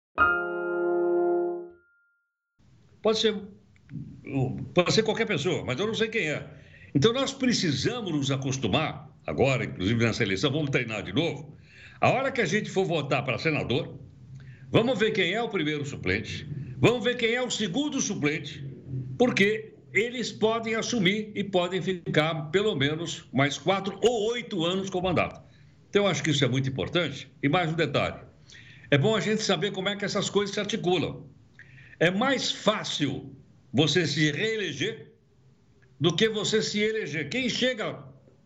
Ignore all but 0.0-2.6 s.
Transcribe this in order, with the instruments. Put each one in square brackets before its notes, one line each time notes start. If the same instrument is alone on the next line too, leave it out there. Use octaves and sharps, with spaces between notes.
[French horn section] F3 G#3 F4 [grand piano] D#6 F6